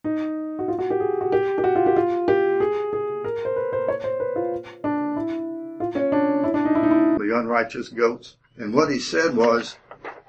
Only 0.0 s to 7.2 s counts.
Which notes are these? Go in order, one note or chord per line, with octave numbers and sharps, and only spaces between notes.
D#4
F#4
F4
F#4
G4
G#4
F#4
G4
G4
F#4
F4
G4
F4
G4
G#4
G#4
A#4
C5
B4
C5
C#5
C5
B4
F4
D4
E4
F4
C#4
D4
E4
D4
D#4
E4
D#4
E4